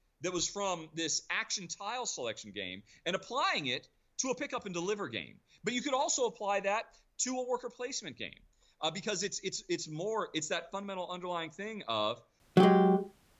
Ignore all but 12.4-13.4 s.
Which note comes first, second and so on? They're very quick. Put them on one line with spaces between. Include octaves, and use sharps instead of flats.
F#3 G4 G#3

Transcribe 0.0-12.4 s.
that was from this action tile selection game and applying it to a pick up and deliver game. But you could also apply that to a worker placement game uh, because it's it's it's more it's that fundamental underlying thing of